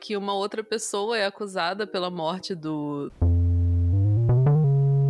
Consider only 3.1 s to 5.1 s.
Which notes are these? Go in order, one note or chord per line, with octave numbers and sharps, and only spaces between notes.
F2
G2
G#2
A#2
B2
C3
D3
D#3
C#3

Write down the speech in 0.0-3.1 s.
que uma outra pessoa é acusada pela morte do,